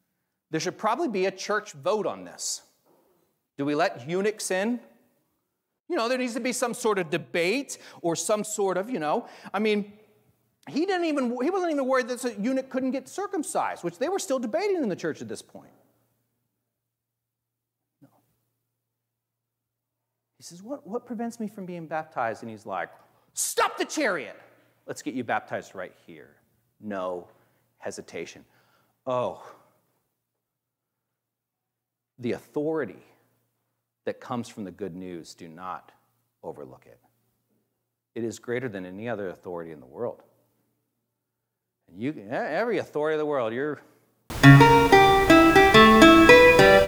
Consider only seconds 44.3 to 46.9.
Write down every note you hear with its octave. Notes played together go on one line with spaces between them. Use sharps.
C#3
A#4
G4
E4
G4
A3
E4
B4
G3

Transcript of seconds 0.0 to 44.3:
There should probably be a church vote on this. Do we let eunuchs in? You know, there needs to be some sort of debate or some sort of, you know, I mean, he didn't even he wasn't even worried that the eunuch couldn't get circumcised, which they were still debating in the church at this point. No. He says, What, what prevents me from being baptized? And he's like, Stop the chariot. Let's get you baptized right here. No hesitation. Oh, the authority that comes from the good news, do not overlook it. It is greater than any other authority in the world. And you, every authority of the world, your,